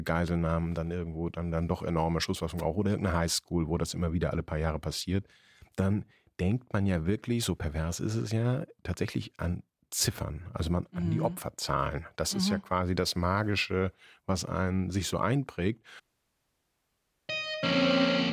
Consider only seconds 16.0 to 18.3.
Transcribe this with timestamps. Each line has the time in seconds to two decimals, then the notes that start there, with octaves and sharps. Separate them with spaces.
17.29 D#5
17.63 F2 A#3 C4 C#4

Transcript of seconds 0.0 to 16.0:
Geiselnahmen, dann irgendwo dann, dann doch enorme Schusswaffen auch oder irgendeine Highschool, wo das immer wieder alle paar Jahre passiert, dann denkt man ja wirklich, so pervers ist es ja, tatsächlich an Ziffern, also man an die mhm. Opferzahlen. Das mhm. ist ja mhm. quasi das Magische, was einen sich so einprägt.